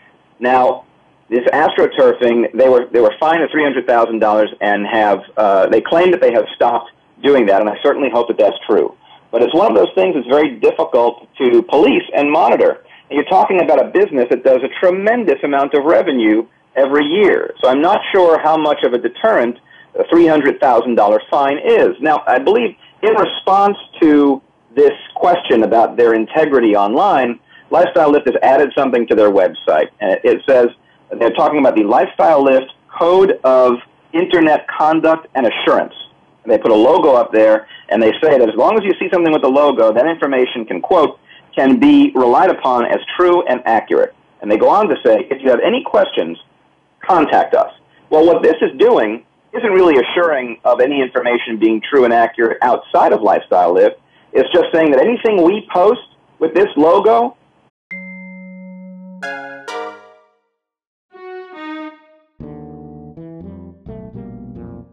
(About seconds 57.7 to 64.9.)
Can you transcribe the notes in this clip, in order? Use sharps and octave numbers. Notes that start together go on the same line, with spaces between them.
F#3 C7
C#3 F5 G#5 F#6 G#6
G#2 A#4 B5 D6
F#4
D#4
D#2 D3
E3
F2 G3
D1 B1 A3
A#1 B2 G3 A#3
B1 F2 A#2